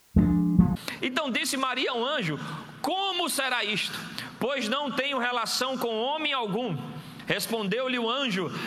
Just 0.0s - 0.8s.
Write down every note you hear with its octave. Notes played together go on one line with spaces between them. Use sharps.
F3 G#3 B3 D4
F3 G#3 B3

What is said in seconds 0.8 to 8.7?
Então disse Maria ao anjo: Como será isto? Pois não tenho relação com homem algum. Respondeu-lhe o anjo: